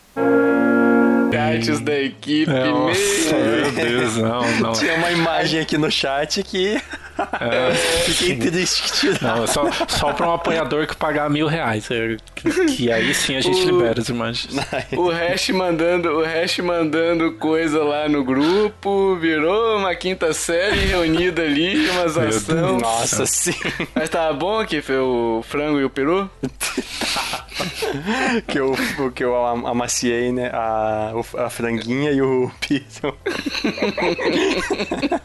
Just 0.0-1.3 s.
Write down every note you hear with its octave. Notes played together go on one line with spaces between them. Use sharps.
A#2 F3 A#3 C#4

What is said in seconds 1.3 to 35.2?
chats da equipe, Nossa, meu... meu Deus, não, não. Tinha uma imagem aqui no chat que É, fiquei triste não, só, só pra um apoiador que pagar mil reais. Que, que aí sim a gente O- libera as imagens. O hash mandando, o hash mandando coisa lá no grupo, virou uma quinta série reunida ali, uma Meu ação. Deus. Nossa, sim. Mas tava bom aqui, foi o frango e o peru? que eu, que eu am- amaciei, né? A, a franguinha e o piso.